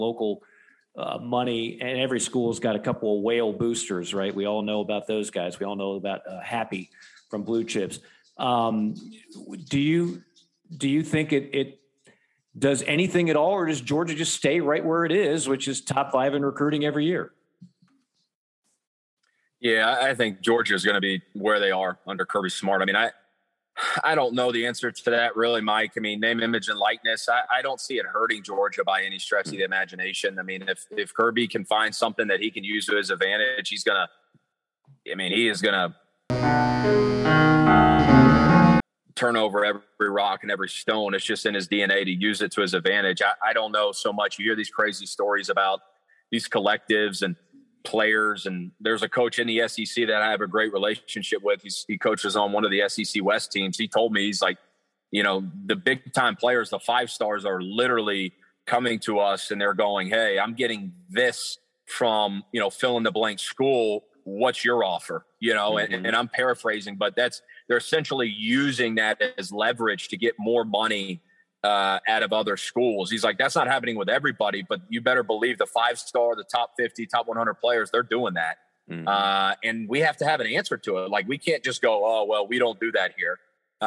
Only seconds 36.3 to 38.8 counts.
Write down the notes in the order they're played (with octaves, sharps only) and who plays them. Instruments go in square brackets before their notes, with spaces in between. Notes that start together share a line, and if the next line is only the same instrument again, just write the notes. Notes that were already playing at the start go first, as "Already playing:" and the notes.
Already playing: [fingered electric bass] B2 [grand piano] D#4
[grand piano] D3
G#3
D#3
D2
[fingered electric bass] D3
[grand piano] D#2 [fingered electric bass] C3
[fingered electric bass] D3
[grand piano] D#2 [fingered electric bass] F3
[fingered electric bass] F3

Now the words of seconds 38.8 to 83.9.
turn over every rock and every stone. It's just in his DNA to use it to his advantage. I, I don't know so much. You hear these crazy stories about these collectives and players, and there's a coach in the SEC that I have a great relationship with. He's, he coaches on one of the SEC West teams. He told me he's like you know, the big time players, the five stars are literally coming to us and they're going, Hey, I'm getting this from, you know, fill in the blank school. What's your offer? You know, mm-hmm. and, and I'm paraphrasing, but that's, they're essentially using that as leverage to get more money uh, out of other schools. He's like, that's not happening with everybody, but you better believe the five star, the top 50, top 100 players, they're doing that. Mm-hmm. Uh, and we have to have an answer to it. Like, we can't just go, oh, well, we don't do that here. Hmm.